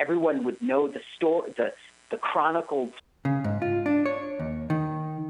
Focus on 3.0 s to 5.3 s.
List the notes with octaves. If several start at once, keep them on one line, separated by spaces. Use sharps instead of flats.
C#3
G#2
F4
D4
C#5
D#2
D#3